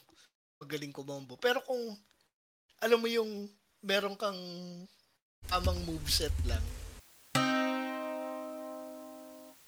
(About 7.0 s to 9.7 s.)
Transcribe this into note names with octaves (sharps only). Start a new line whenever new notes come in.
C4 D#4